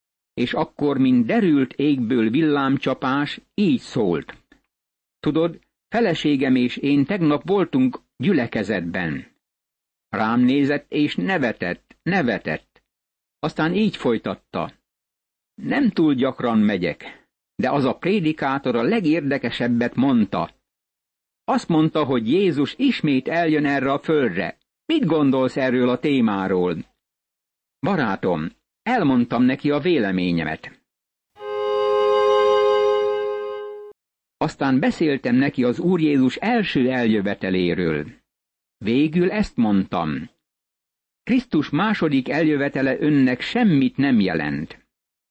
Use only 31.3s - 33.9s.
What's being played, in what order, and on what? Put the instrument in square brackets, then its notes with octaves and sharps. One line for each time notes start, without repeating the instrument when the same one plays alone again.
[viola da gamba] G#4 C5